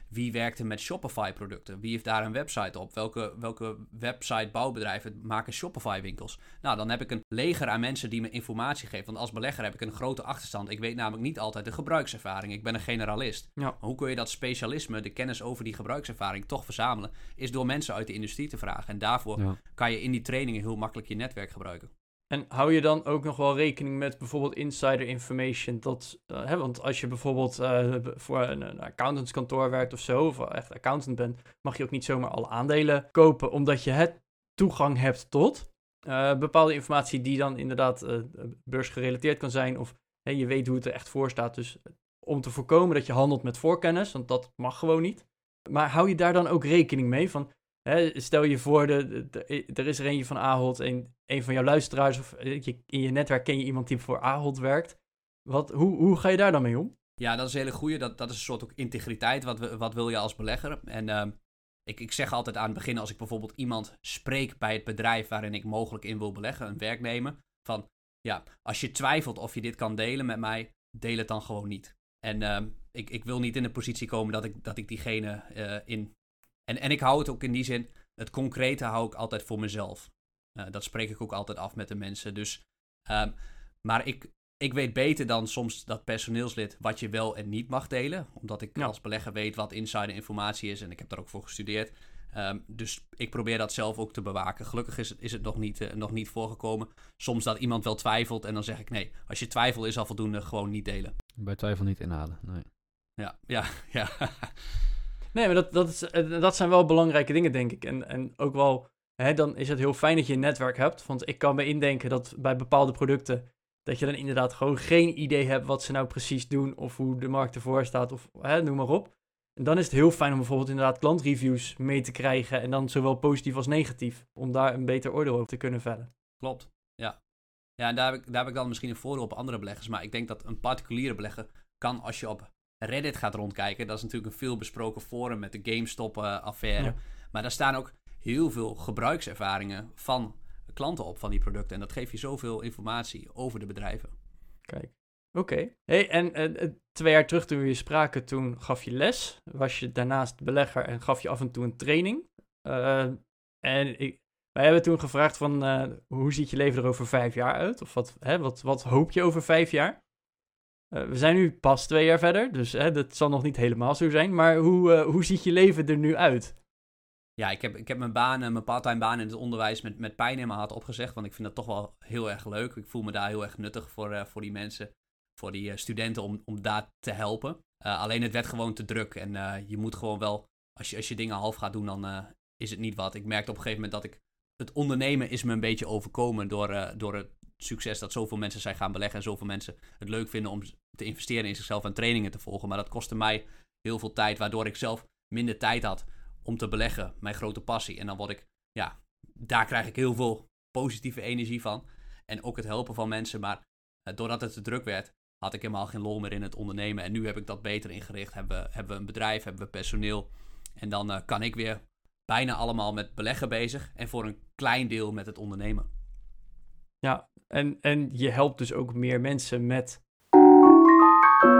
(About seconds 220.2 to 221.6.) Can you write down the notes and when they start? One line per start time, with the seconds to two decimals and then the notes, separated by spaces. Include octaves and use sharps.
220.33 D4 D#4 F#4 F#5 G5 A#5
220.63 E4 C#6
220.85 C6 A#6
220.99 A5 D#6
221.23 C#6 G6 G#6 C#7
221.40 B3 F4 C#5 E6 G6